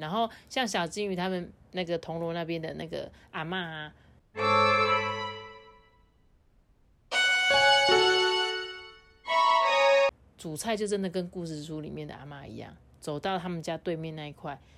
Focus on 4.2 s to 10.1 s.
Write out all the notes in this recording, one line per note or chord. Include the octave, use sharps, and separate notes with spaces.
G#2 A4 C5 C#5 D6 E6
B5
F#5
C#5 G#5
F#4 A4
E5 A#5 B5 C#6
C#5 G#5 A#5 D#6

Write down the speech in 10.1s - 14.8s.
煮菜就真的跟故事书里面的阿妈一样，走到他们家对面那一块，